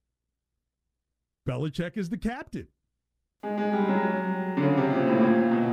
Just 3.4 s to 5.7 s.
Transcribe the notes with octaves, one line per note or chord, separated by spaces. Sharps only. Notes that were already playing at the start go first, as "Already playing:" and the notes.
G#3
G#3
G3
F#3
D3
C#3
C3
A#2
A2
A#2
B2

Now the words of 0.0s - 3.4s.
Belichick is the captain.